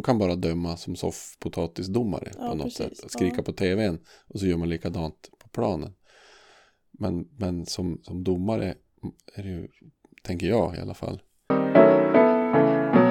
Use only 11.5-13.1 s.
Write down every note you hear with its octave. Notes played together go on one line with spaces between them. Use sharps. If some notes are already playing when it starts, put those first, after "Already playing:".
Already playing: D#3 G3 C4 D#4
D#3 F#3 A3 C#4 E4
B3 E4 A4
C#3 E3 A3
B2 F#3